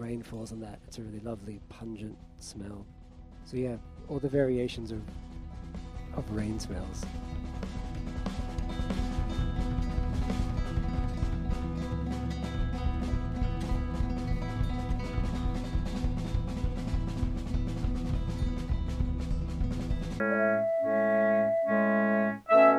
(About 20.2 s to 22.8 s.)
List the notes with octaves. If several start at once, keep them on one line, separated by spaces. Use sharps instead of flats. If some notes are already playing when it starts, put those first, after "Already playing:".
Already playing: A2 G#3 C#4
D5
E5
A2 G#3 C#4
A2 G#3 C#4
B2 A3 C#4 E5